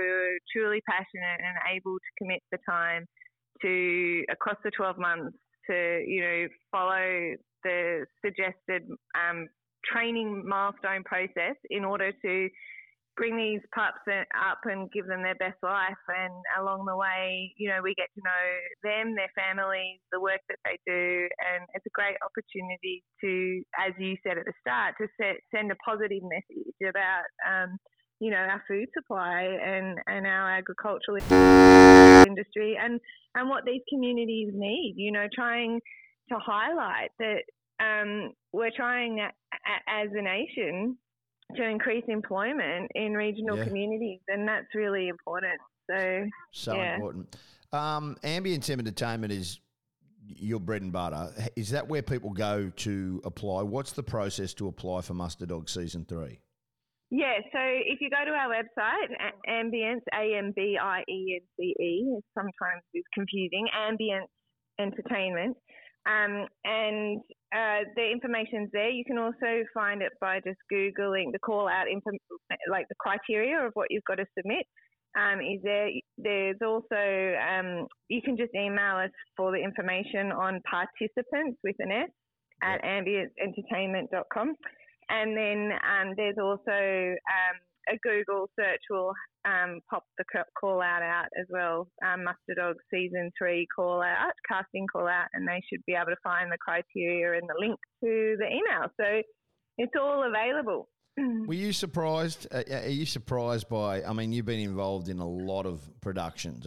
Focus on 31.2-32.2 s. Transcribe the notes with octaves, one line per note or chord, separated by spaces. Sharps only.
F#2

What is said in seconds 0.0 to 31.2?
are truly passionate and able to commit the time to across the 12 months to, you know, follow the suggested um, training milestone process in order to bring these pups up and give them their best life. And along the way, you know, we get to know them, their families, the work that they do. And it's a great opportunity to, as you said at the start, to set, send a positive message about, um, you know, our food supply and, and our agricultural